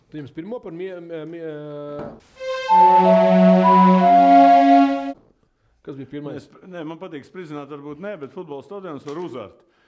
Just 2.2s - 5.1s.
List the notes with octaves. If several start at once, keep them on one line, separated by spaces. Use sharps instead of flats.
C5
F#3 A5
E5
B5
C#4 F5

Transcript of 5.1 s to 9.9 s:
Kas bija pirmais? Es, nē, man patīk spridzināt, varbūt ne, bet futbola stadionus var uzvārt